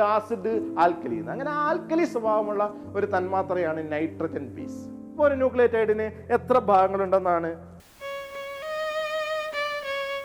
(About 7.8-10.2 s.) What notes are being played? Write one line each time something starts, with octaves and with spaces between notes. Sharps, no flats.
C#5
C#5
D#5
D5
C#5